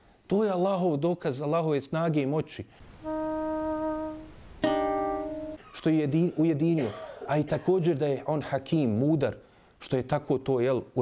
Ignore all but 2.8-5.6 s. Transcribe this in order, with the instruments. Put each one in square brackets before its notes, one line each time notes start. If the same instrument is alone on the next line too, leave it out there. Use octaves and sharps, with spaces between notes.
[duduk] D#4
[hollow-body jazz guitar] D4 D#4 [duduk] G4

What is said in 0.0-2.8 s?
To je Allahov dokaz Allahove snage i moći